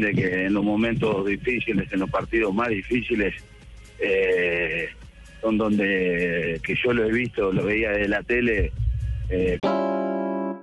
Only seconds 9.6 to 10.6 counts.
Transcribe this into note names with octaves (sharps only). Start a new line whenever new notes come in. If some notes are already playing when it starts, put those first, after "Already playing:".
G3 C#4 E4 F4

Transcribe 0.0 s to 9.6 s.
de que en los momentos difíciles en los partidos más difíciles eh, donde que yo lo he visto lo veía de la tele eh,